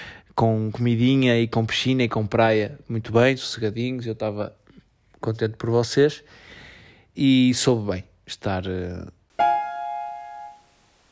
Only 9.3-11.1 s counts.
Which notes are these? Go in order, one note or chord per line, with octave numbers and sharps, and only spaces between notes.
F5 G#5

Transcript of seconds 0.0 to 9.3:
com comidinha e com piscina e com praia, muito bem, sossegadinhos, eu estava contente por vocês e soube bem estar, eh,